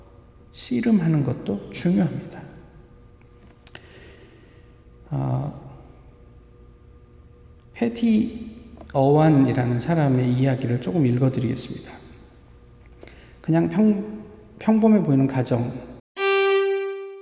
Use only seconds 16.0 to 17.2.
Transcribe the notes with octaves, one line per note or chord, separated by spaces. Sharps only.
G4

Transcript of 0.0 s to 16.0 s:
씨름하는 것도 중요합니다. 어, 패티 어완이라는 사람의 이야기를 조금 읽어드리겠습니다. 그냥 평, 평범해 보이는 가정,